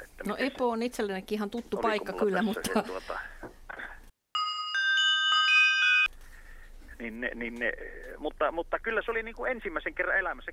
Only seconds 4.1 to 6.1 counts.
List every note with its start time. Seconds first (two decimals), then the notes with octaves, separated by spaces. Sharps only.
4.35 D#6
4.75 G6
4.97 F#7
5.32 D#6
5.48 D#7
5.82 F#6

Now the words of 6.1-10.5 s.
niin, ne, niin ne, mutta, mutta kyllä se oli niin kuin ensimmäisen kerran elämässä.